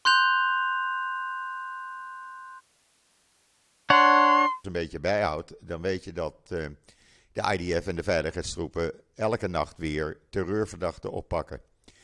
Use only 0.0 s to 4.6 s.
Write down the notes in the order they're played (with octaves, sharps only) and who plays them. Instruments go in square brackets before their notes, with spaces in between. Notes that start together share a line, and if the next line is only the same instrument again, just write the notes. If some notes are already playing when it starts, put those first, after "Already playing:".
[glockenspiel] C6 F#6 G6 F7
[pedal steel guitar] D4 C#5 F#5 [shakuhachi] C6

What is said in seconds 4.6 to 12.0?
een beetje bijhoudt, dan weet je dat uh, de IDF en de veiligheidstroepen elke nacht weer terreurverdachten oppakken.